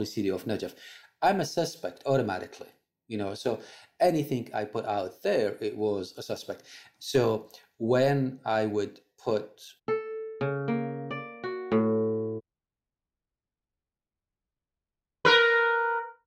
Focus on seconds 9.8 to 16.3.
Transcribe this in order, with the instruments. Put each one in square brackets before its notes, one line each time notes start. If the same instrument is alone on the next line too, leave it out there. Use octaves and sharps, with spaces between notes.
[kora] A4
C#3
A#3
D5
F#4
A2
[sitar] A#4 B4